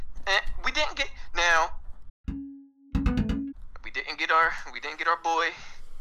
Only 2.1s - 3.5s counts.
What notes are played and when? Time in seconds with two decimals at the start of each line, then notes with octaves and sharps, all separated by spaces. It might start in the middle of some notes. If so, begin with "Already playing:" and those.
2.28 C#4
2.95 C#4
3.06 B3
3.17 A3
3.29 C#4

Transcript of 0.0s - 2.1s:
And we didn't get now